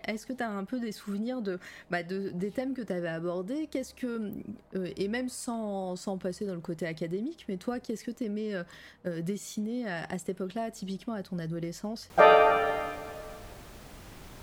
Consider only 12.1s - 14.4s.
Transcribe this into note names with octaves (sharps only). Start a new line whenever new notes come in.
A4 D5 D#5 F5 G5